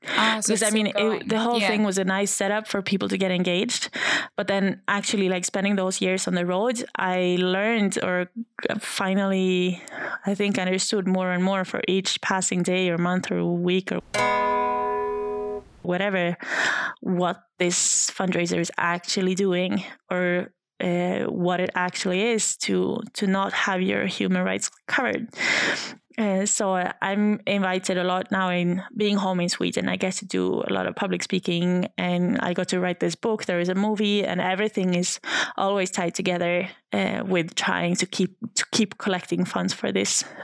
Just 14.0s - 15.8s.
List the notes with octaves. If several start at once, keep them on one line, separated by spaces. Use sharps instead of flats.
G#3 B3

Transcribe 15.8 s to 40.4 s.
whatever, what this fundraiser is actually doing or. Uh, what it actually is to to not have your human rights covered. Uh, so I'm invited a lot now in being home in Sweden. I get to do a lot of public speaking, and I got to write this book. There is a movie, and everything is always tied together uh, with trying to keep to keep collecting funds for this